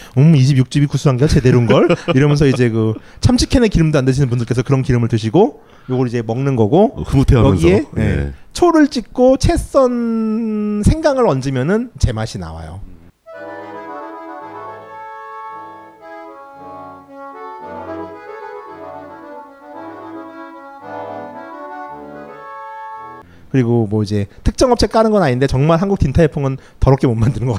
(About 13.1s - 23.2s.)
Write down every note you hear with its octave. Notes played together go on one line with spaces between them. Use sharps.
E5
G#2 E3 B4 D5
B4 D5
G#4 B4
E4 G#4
D4 F#4
A4
E4 G#4
E4 G#4
D4 F#4
G#2 E3 E4 G#4
F#4 A4
A4 C#5
A4 C#5
G#2 E3
E4 G#4
C#4
F#2 D3
C#4
F#4 A4
F#2 E3 B3 D4
C#4
E4 G#4
E4 G#4
G#4 B4
A4 C#5
G#4 B4
F#4 A4
F#2 D3 E4 G#4
D4 F#4
D4 F#4
C#4 E4
B3 D4
C#4
C#4
B3 D4
G#2 E3 C#4 E4
D4 F#4
E4 G#4
C#4 E4
C#4 E4
C#4
G#2 E3 B3 D4
B3 D4
C#4 E4
D4 F#4
D4 F#4
D2 D3
C#4
G#4 B4
A4 C#5
E2 B2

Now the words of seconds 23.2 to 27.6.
그리고 뭐 이제 특정 업체 까는 건 아닌데 정말 한국 딘타이퐁은 더럽게 못 만드는 것